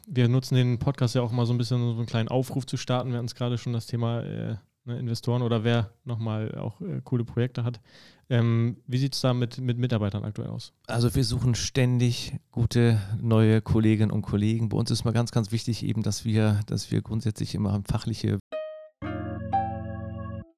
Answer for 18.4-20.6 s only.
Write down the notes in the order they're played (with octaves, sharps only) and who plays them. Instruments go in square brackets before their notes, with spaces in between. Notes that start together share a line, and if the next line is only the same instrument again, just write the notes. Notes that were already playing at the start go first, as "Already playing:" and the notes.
[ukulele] D#5
[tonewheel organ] F2 A2 C#5 [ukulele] D4 D#4 F4
[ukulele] E4 G5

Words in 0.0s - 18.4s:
Wir nutzen den Podcast ja auch mal so ein bisschen, so einen kleinen Aufruf zu starten. Wir hatten es gerade schon das Thema äh, ne, Investoren oder wer nochmal auch äh, coole Projekte hat. Ähm, wie sieht es da mit, mit Mitarbeitern aktuell aus? Also wir suchen ständig gute neue Kolleginnen und Kollegen. Bei uns ist mal ganz, ganz wichtig eben, dass wir, dass wir grundsätzlich immer fachliche,